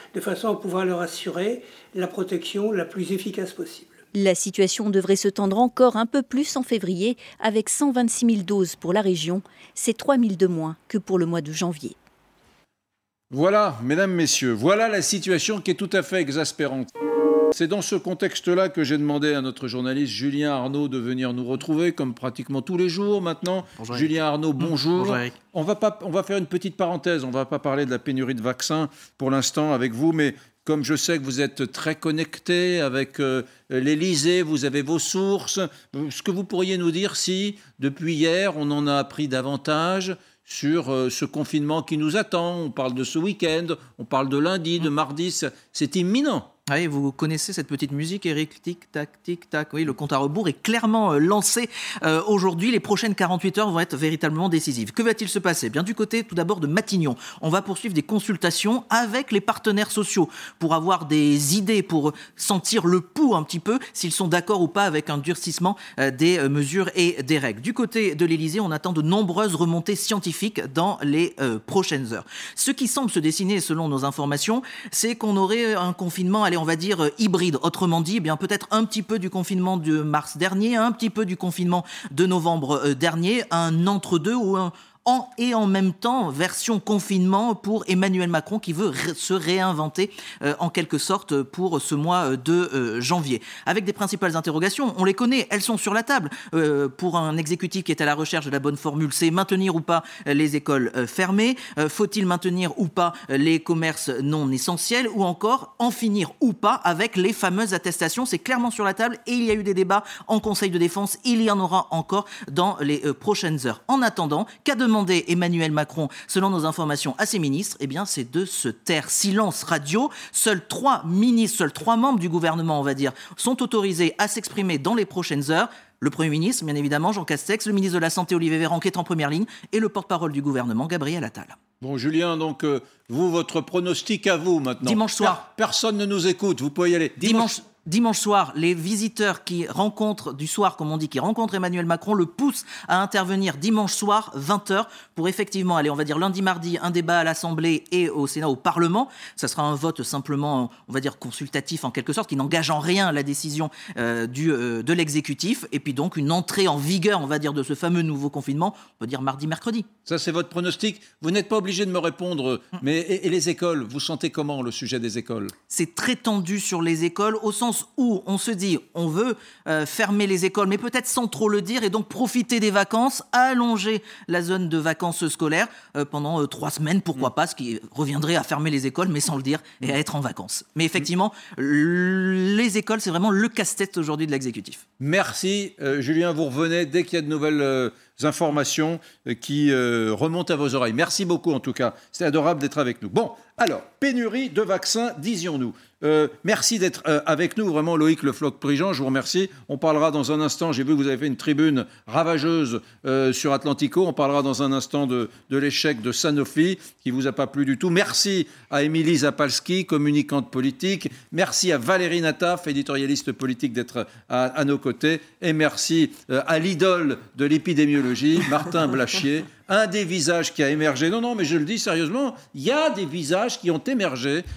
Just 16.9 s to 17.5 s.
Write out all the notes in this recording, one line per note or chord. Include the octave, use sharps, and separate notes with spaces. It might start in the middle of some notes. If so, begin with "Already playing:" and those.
A#4
D4
G#4
C#4
D#4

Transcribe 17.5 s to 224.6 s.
C'est dans ce contexte-là que j'ai demandé à notre journaliste Julien Arnaud de venir nous retrouver, comme pratiquement tous les jours maintenant. Bonjour, Eric. Julien Arnaud, bonjour. Bonjour, Eric. On va, pas, on va faire une petite parenthèse, on va pas parler de la pénurie de vaccins pour l'instant avec vous, mais comme je sais que vous êtes très connecté avec euh, l'Élysée, vous avez vos sources, ce que vous pourriez nous dire si, depuis hier, on en a appris davantage sur euh, ce confinement qui nous attend? On parle de ce week-end, on parle de lundi, de mardi, c'est- c'est imminent. Oui, vous connaissez cette petite musique, Eric? Tic tac, tic tac. Oui, le compte à rebours est clairement euh, lancé euh, aujourd'hui. Les prochaines 48 heures vont être véritablement décisives. Que va-t-il se passer? Bien du côté, tout d'abord, de Matignon. On va poursuivre des consultations avec les partenaires sociaux pour avoir des idées, pour sentir le pouls un petit peu, s'ils sont d'accord ou pas avec un durcissement euh, des euh, mesures et des règles. Du côté de l'Élysée, on attend de nombreuses remontées scientifiques dans les prochaines heures. Ce qui semble se dessiner, selon nos informations, c'est qu'on aurait un confinement, on va dire euh, hybride. Autrement dit, eh bien peut-être un petit peu du confinement de mars dernier, un petit peu du confinement de novembre euh, dernier, un entre-deux ou un en et en même temps version confinement pour Emmanuel Macron qui veut se réinventer euh, en quelque sorte pour ce mois euh, de euh, janvier. Avec des principales interrogations, on les connaît, elles sont sur la table. Pour un exécutif qui est à la recherche de la bonne formule, c'est maintenir ou pas les écoles fermées, faut-il maintenir ou pas les commerces non essentiels ou encore en finir ou pas avec les fameuses attestations? C'est clairement sur la table et il y a eu des débats en Conseil de défense, il y en aura encore dans les prochaines heures. En attendant, qu'a demandé Emmanuel Macron, selon nos informations, à ses ministres Eh bien, c'est de se taire. Silence radio. Seuls trois ministres, seuls trois membres du gouvernement, on va dire, sont autorisés à s'exprimer dans les prochaines heures. Le Premier ministre, bien évidemment, Jean Castex, le ministre de la Santé, Olivier Véran, qui est en première ligne, et le porte-parole du gouvernement, Gabriel Attal. Bon, Julien, donc, euh, vous, votre pronostic à vous maintenant. Dimanche soir. Per- personne ne nous écoute, vous pouvez y aller. Dimanche, dimanche soir, les visiteurs qui rencontrent du soir, comme on dit, qui rencontrent Emmanuel Macron, le poussent à intervenir dimanche soir, 20h, pour effectivement aller, on va dire lundi, mardi, un débat à l'Assemblée et au Sénat, au Parlement. Ça sera un vote simplement, on va dire, consultatif en quelque sorte, qui n'engage en rien la décision euh, du, euh, de l'exécutif. Et puis donc une entrée en vigueur, on va dire, de ce fameux nouveau confinement, on peut dire mardi, mercredi. Ça, c'est votre pronostic? Vous n'êtes pas obligé de me répondre. Mais et, et les écoles, vous sentez comment le sujet des écoles? C'est très tendu sur les écoles, au sens où on se dit on veut euh, fermer les écoles, mais peut-être sans trop le dire, et donc profiter des vacances, allonger la zone de vacances scolaires euh, pendant euh, trois semaines, pourquoi pas, ce qui reviendrait à fermer les écoles, mais sans le dire, et à être en vacances. Mais effectivement, les écoles, c'est vraiment le casse-tête aujourd'hui de l'exécutif. Merci, Julien. Vous revenez dès qu'il y a de nouvelles informations qui remontent à vos oreilles. Merci beaucoup, en tout cas. C'est adorable d'être avec nous. Bon, alors, pénurie de vaccins, disions-nous. Euh, merci d'être euh, avec nous, vraiment Loïc Le Floch-Prigent, je vous remercie. On parlera dans un instant, j'ai vu que vous avez fait une tribune ravageuse euh, sur Atlantico, on parlera dans un instant de, de l'échec de Sanofi, qui vous a pas plu du tout. Merci à Émilie Zapalski, communicante politique. Merci à Valérie Nataf, éditorialiste politique, d'être à, à, nos côtés. Et merci à l'idole de l'épidémiologie, Martin Blachier, un des visages qui a émergé. Non, non, mais je le dis sérieusement, il y a des visages qui ont émergé